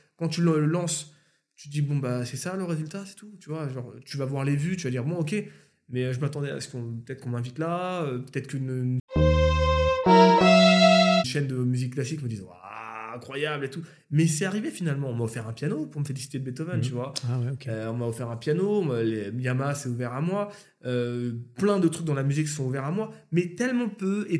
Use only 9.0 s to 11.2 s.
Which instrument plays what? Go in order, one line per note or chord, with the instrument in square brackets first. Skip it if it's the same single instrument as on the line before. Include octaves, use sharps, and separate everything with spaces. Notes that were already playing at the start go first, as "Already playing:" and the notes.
[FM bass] D#2 [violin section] C5
[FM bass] F#3 [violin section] E4 A#4
[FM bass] F#3 [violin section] E5 F5